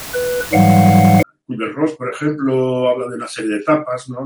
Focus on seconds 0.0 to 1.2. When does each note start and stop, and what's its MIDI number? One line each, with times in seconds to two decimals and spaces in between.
0.14 0.40 71
0.53 1.19 44
0.53 1.19 52
0.53 1.19 54
0.53 1.19 55
0.53 1.19 77
0.53 1.19 78